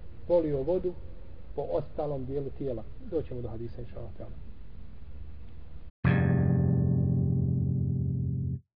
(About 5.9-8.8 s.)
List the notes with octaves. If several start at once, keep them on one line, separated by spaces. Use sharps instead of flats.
F1 E2 G2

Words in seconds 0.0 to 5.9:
polio vodu po ostalom dijelu tijela. Doćemo do hadisa inshallah ta'ala.